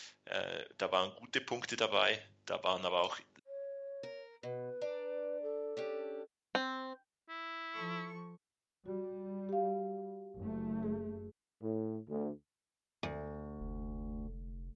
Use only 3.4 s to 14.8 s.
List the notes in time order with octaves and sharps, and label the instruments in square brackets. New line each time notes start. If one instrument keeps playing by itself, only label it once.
[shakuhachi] C#5
[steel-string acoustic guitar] A#4
[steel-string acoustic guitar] B2 [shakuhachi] B4
[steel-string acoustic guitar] D4 D5 A#5
[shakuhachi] A4
[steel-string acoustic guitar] C#4 D4 G4
[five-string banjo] C4
[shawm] E4
[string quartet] F3 A4 C#6
[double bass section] G3 [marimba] F#4
[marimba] G4 F5
[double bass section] F#1 A3
[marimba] G#4
[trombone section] A2
D2
[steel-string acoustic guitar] D2
[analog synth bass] F1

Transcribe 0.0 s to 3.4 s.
Äh, da waren gute Punkte dabei, da waren aber auch